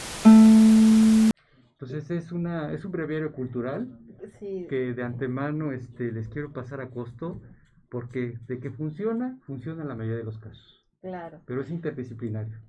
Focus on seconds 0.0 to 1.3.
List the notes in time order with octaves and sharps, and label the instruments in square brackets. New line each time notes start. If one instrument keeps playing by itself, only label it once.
[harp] A3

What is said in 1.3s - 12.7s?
Entonces es una es un breviario cultural Sí, que de antemano este, les quiero pasar a costo porque de que funciona, funciona en la mayoría de los casos, claro. pero es interdisciplinario.